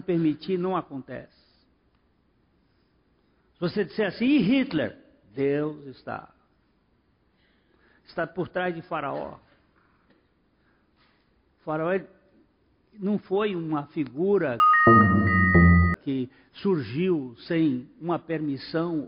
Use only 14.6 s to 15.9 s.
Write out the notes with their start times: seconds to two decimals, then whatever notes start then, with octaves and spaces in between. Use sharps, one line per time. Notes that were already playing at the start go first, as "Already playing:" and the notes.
Already playing: D#6
14.73 A#6
14.87 A#2
14.97 G#2 D#6
15.06 F#2
15.16 G#2
15.27 F#2 B6
15.54 F2 B6